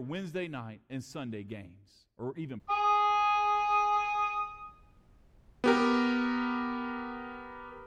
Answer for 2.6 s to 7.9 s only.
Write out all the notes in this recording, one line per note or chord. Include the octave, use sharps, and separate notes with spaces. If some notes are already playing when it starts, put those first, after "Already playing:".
G#5 D#6
B3 G4 A#4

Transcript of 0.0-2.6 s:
Wednesday night and Sunday games or even